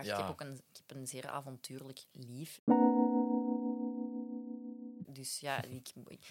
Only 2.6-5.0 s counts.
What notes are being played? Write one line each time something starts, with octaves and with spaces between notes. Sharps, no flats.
A#3 C4 D4 B4 F#5 A#5